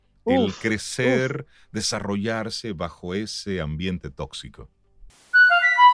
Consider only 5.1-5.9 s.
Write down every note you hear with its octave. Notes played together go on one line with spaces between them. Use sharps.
F#6
F5
B6
B5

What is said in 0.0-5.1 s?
el crecer, desarrollarse bajo ese ambiente tóxico.